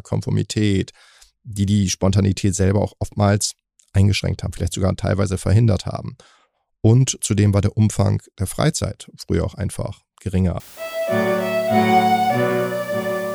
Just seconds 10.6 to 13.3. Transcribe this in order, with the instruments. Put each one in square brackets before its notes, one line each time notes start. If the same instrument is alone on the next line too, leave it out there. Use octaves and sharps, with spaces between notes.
[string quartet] E5
A2 F#3 D5
E5
A2 F#3 F#5
B2 F#3 D5
A2 F#3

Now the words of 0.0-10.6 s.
Konformität, die die Spontanität selber auch oftmals eingeschränkt haben, vielleicht sogar teilweise verhindert haben. Und zudem war der Umfang der Freizeit früher auch einfach geringer.